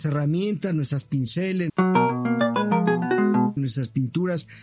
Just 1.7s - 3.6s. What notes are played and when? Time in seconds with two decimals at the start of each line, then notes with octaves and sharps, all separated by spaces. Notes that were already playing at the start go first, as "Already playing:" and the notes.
1.78 F#3
1.95 B2 A#4
2.09 B2
2.25 A#3
2.41 A#2 D5
2.56 G#3 B4
2.71 F3 A#4
2.87 B2 G#4
3.02 B3
3.11 F#4
3.18 G#3
3.34 B2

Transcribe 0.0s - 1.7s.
herramientas, nuestras pinceles,